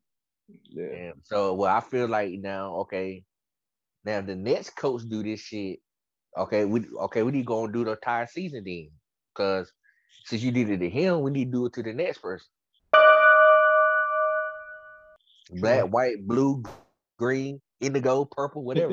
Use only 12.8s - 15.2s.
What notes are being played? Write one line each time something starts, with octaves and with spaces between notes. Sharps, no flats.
D#5 D6 F#6